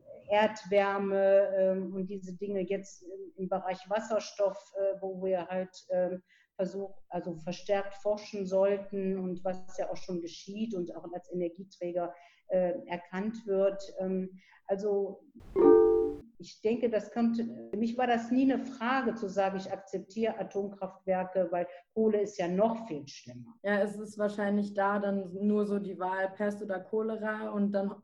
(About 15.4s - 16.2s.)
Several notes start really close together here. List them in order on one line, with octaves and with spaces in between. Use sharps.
G4 F4 A4 D4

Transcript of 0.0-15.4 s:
Erdwärme ähm, und diese Dinge jetzt im Bereich Wasserstoff, äh, wo wir halt ähm, versuch, also verstärkt forschen sollten und was ja auch schon geschieht und auch als Energieträger erkannt wird. Ähm, also